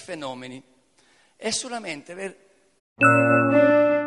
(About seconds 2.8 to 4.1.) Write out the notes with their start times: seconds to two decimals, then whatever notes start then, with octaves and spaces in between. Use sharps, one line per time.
3.01 A#2 C#4 D5 E6 F#6 E7
3.50 D4 D5